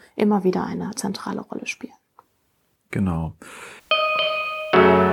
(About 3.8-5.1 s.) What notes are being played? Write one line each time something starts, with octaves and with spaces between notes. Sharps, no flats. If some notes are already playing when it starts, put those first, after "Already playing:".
D#5
D#5
F#2 C#3 F#3 A3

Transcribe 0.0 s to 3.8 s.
immer wieder eine zentrale Rolle spielen. Genau